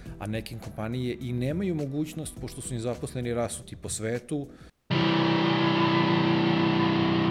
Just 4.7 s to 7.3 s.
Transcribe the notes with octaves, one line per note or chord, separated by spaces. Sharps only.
E3 G3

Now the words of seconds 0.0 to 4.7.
a neke kompanije i nemaju mogućnost, pošto su im zaposleni rasuti po svetu,